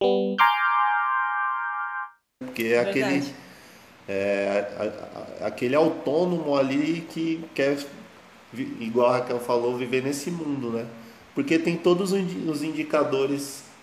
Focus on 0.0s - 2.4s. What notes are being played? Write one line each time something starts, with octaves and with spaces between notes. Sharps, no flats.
G3 B3
G#5 A#5 C6 D6 F6 G6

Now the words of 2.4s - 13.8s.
Porque é Verdade. aquele, é, a- a- aquele autônomo ali que quer, igual a Raquel falou, viver nesse mundo, né? Porque tem todos os indicadores,